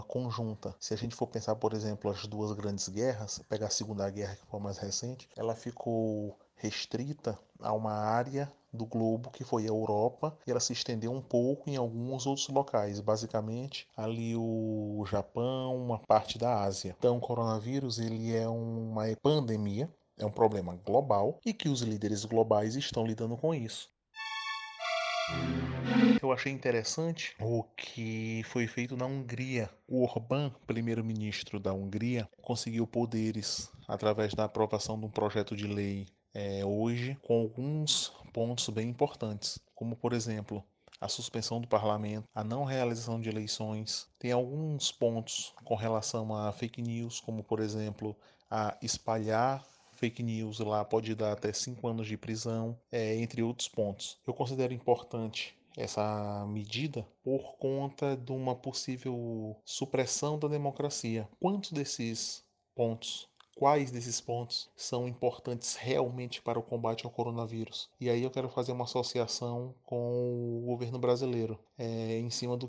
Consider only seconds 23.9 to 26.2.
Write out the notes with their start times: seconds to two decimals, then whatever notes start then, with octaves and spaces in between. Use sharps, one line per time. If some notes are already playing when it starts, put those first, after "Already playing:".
24.13 A5 C#6
24.77 E5 F5 C#6 D6
25.27 E2 C3
25.82 A3 B3 C4 A#4 B4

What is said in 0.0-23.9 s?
conjunta. Se a gente for pensar, por exemplo, as duas grandes guerras, pegar a Segunda Guerra que foi mais recente, ela ficou restrita a uma área do globo que foi a Europa e ela se estendeu um pouco em alguns outros locais, basicamente ali o Japão, uma parte da Ásia. Então, o coronavírus ele é uma pandemia é um problema global e que os líderes globais estão lidando com isso.